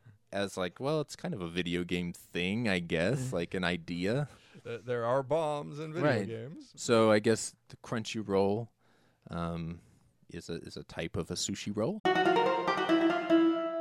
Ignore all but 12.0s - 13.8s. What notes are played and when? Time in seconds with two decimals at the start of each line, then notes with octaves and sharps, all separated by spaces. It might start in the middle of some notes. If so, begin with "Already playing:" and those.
12.05 F#4
12.15 F#4
12.25 F4
12.36 A#4
12.46 C5
12.67 G4
12.77 F#4
12.89 E4
13.01 E4
13.10 F4
13.30 E4